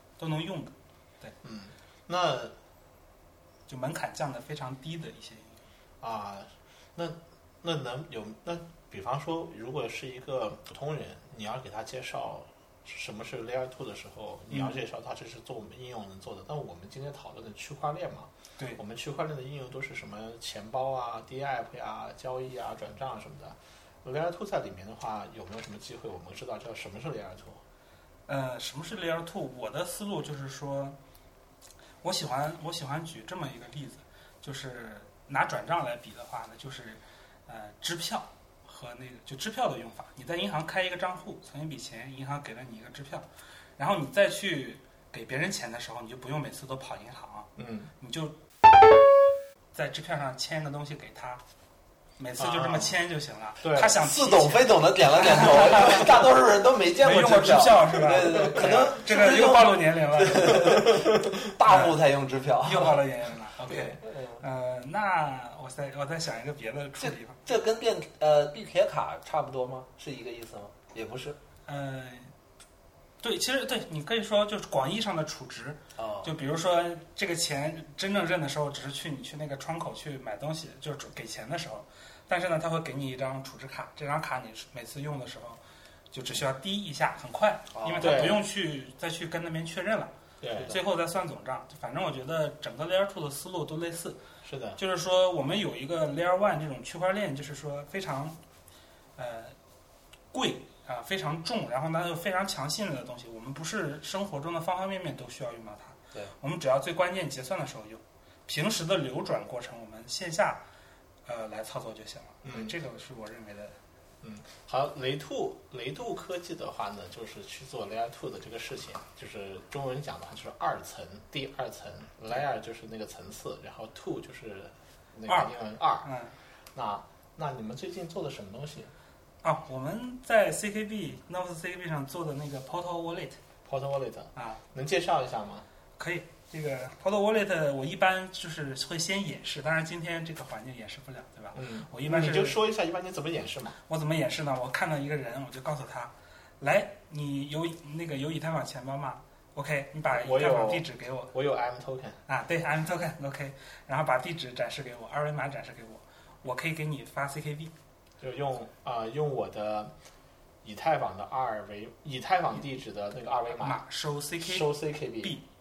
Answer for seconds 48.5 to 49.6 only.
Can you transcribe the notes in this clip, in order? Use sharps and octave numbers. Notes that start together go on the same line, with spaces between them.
A5
G5
A4
C#5